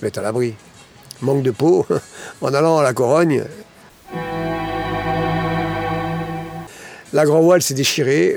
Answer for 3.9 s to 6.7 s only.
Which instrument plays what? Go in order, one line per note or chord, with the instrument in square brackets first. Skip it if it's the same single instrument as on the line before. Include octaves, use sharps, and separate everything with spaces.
[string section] G#1 E3 F#4 G5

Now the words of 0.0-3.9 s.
mettre à l'abri. Manque de peau, en allant à la Corogne,